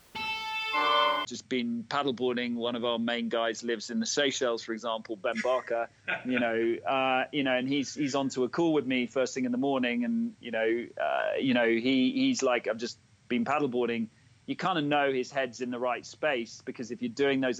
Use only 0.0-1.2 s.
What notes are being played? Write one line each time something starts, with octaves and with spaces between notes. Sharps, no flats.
A4
F#2 D4 C6